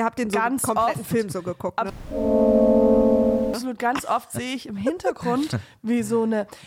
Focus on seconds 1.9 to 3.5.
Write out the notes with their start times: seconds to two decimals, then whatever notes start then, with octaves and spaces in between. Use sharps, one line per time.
2.11 A3 A#3 C#4 C5 D#5